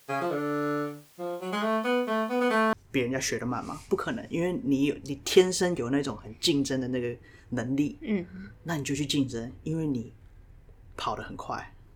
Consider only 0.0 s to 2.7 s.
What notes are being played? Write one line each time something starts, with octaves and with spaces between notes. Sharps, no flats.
C#3
F3
D3
F3
F#3
G#3
A3
B3
A3
B3
B3
A3